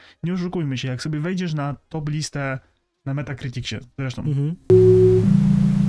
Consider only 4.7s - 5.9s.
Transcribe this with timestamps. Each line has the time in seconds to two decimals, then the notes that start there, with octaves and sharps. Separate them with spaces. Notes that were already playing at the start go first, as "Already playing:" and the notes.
Already playing: A2 F3 F#4
5.24 C#3 E3 G3